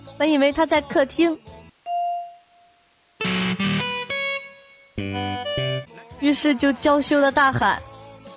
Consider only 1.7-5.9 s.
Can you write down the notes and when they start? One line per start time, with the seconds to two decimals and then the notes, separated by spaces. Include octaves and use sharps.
1.86 F5
3.21 F#3 A4
3.60 D#2 G3
3.80 B4
4.10 C#5
4.98 G2
5.12 B3
5.45 D5
5.57 C3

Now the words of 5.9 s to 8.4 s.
于是就娇羞的大喊